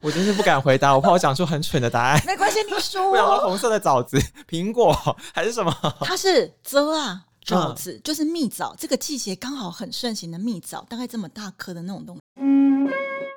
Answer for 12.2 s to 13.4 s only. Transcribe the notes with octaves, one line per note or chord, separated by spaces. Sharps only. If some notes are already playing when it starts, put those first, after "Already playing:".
C#4
C#5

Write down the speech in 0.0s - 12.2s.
我真是不敢回答，我怕我讲出很蠢的答案。没关系，你说。我想说红色的枣子， 苹果还是什么？它是枣啊，枣子、嗯、就是蜜枣，这个季节刚好很盛行的蜜枣，大概这么大颗的那种东西。